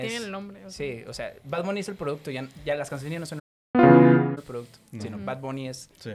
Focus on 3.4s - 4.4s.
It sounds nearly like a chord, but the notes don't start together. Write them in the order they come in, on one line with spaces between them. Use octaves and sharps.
B3 F4 C#3 E3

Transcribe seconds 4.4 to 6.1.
el producto, sino Bad Bunny es